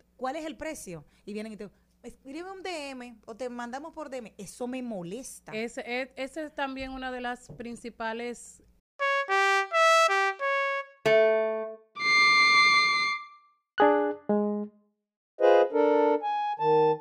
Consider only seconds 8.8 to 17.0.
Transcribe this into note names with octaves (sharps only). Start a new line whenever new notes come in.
C#5
G4
E5
G4
C#5
A3
D6 C7
D4 G#4 F#6
G#3
F4 G#4 B4 C5 D#5
D4 A4 A#4
G#5
D#3 A5